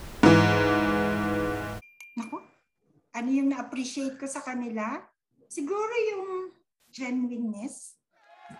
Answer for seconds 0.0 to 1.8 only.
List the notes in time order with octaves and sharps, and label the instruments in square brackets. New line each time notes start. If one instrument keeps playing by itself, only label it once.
[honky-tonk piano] G#2 E3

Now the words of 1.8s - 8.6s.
Ako, ano yung na-appreciate ko sa kanila? Siguro yung genuineness